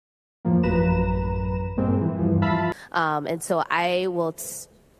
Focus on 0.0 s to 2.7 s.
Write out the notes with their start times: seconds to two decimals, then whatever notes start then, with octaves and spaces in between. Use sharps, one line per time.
0.45 F2 A2 F3 A#3
0.63 A1 F#2 B4 A#5 E7
1.77 G2 A#2 G#3 A#3 C4
2.01 E3
2.17 E2 G2 E3 F3
2.42 F4 E5 F5 A5 B5